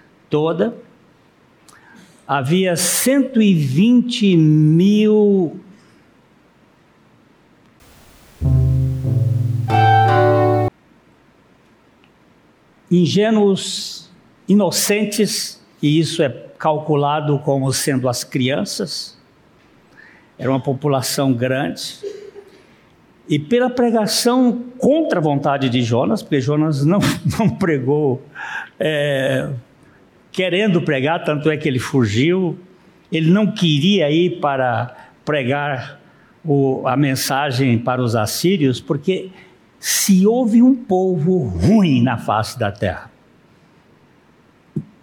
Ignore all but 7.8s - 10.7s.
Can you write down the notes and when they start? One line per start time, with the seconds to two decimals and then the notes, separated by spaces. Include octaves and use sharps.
8.41 D#2 C3
9.04 A2 C3
9.70 A2 A4 F#5 G5
10.08 D3 F#4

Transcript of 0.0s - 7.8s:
toda. Havia 120 mil